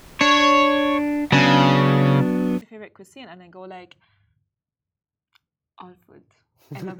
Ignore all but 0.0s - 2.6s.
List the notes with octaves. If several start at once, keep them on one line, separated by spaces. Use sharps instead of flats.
D4 C#5
C#3 F#3 B3 D4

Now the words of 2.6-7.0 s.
your favorite cuisine?" And I go like, "All food. I love